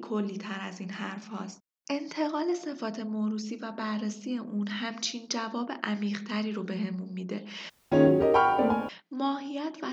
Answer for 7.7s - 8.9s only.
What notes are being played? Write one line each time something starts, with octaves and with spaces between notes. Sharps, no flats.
D#3 A#3 C#4 F4 G#4 C#5
F#3
G4 A#4 D#5
F#5 G5 B5 C#6 F6
A3 A#3 C4 D5
G#5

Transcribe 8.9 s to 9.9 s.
ماهیت و